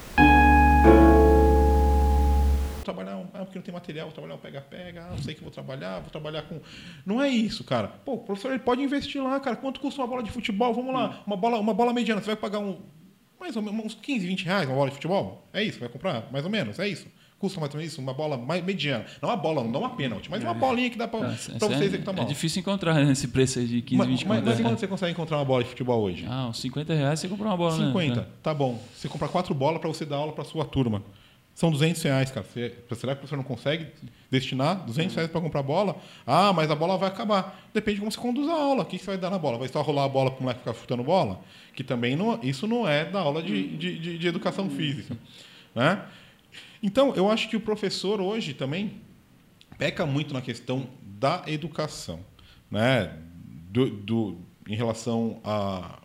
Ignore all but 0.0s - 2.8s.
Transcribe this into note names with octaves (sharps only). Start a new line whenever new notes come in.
C#2 D3 B3 G#5
A2 F3 C#4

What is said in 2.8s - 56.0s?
trabalhar, um- ah, porque não tem material, vou trabalhar um pega-pega, ah, não sei que vou trabalhar, vou trabalhar com. Não é isso, cara. Pô, o professor ele pode investir lá, cara. Quanto custa uma bola de futebol? Vamos lá, uma bola, uma bola mediana, você vai pagar um. Mais ou menos uns 15, 20 reais uma bola de futebol? É isso, vai comprar? Mais ou menos, é isso. Custa mais ou menos isso, uma bola mais mediana. Não uma bola, não uma pênalti, mas uma bolinha que dá essa você é, executar é mal. difícil encontrar né, esse preço aí de 15, Mas, 20 mas, mas quando você consegue encontrar uma bola de futebol hoje? Ah, uns 50 reais você compra uma bola, né? 50, tá bom. Você compra quatro bolas para você dar aula para sua turma. São 200 reais, cara. Você, será que o professor não consegue destinar 200 reais para comprar bola? Ah, mas a bola vai acabar. Depende de como você conduz a aula. O que você vai dar na bola? Vai só rolar a bola para o moleque ficar chutando bola? Que também não, isso não é da aula de, de, de- de educação física. Né? Então, eu acho que o professor hoje também peca muito na questão da educação, né? Do, do em relação a,